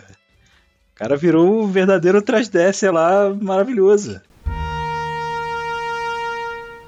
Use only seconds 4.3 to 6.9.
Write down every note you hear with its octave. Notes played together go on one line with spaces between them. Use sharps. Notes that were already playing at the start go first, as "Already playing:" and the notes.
D#2 A#4